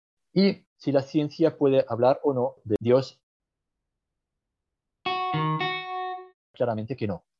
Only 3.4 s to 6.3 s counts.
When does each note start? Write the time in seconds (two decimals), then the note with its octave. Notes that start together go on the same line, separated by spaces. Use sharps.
5.06 F#4
5.34 D#3
5.60 F#4